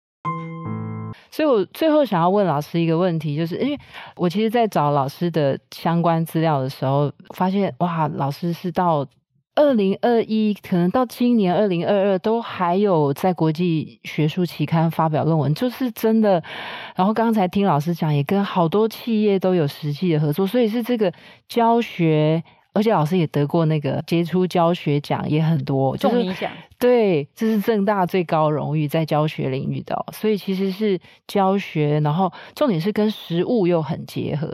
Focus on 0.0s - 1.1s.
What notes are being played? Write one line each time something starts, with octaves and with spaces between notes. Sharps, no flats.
E3 C6
A2